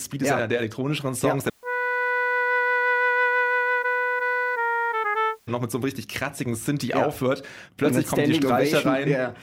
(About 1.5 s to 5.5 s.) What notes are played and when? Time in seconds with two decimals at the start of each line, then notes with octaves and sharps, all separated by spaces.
1.65 B4
3.84 B4
4.20 B4
4.56 A#4
4.93 A4
5.04 G#4
5.15 A4